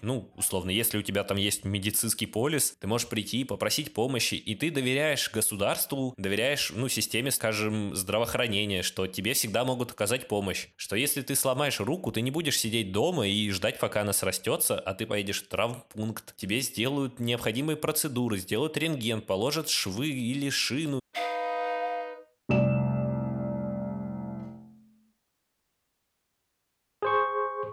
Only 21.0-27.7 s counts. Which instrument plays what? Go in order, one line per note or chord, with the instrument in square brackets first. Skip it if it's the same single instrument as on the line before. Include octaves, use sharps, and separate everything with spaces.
[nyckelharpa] D#4 B4 [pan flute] F5
[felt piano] F1 C2 D5 E7
[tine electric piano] G#4 C5 C#6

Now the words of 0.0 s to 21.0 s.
Ну, условно, если у тебя там есть медицинский полис, ты можешь прийти, попросить помощи, и ты доверяешь государству, доверяешь, ну, системе, скажем, здравоохранения, что тебе всегда могут оказать помощь. Что если ты сломаешь руку, ты не будешь сидеть дома и ждать, пока она срастется, а ты поедешь в травмпункт, тебе сделают необходимые процедуры, сделают рентген, положат швы или шину,